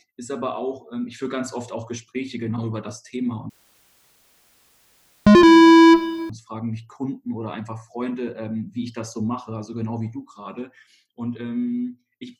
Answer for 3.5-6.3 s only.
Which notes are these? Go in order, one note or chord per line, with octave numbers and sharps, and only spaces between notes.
G#3
F4
E4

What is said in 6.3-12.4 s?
es fragen mich Kunden oder einfach Freunde, ähm, wie ich das so mache, also genau wie du gerade. Und ähm,